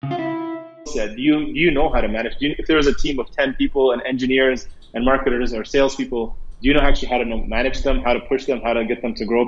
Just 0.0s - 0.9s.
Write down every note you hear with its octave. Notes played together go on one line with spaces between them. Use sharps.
C#3
F4
E4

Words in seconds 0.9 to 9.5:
set. Do you do you know how to manage? You, if there was a team of ten people and engineers and marketers or salespeople, do you know actually how to manage them, how to push them, how to get them to grow?